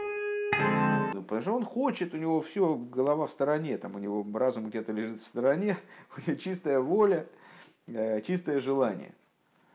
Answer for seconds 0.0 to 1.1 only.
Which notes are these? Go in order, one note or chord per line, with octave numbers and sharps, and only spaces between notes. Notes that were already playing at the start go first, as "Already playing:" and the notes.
Already playing: G#4
G#4
D3 F3 G#3 C4 A4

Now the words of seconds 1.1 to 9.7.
Ну, потому что он хочет, у него все, голова в стороне, там у него разум где-то лежит в стороне, у него чистая воля, э, чистое желание.